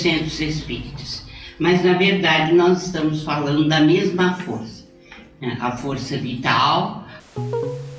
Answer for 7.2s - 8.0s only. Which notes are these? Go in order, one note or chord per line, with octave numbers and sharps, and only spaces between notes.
B2 G#4
A#4
C#3 B4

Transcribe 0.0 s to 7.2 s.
centros espíritas. Mas na verdade nós estamos falando da mesma força, né? a força vital